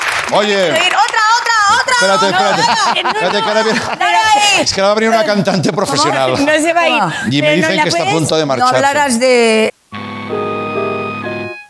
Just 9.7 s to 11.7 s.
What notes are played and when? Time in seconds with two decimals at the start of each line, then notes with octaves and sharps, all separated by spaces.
9.93 G#2 B3 C#6
10.30 D#3 F#4 G#4 D#6
10.75 G4 G#4 E5
11.23 F4 F#4 D#5 G#5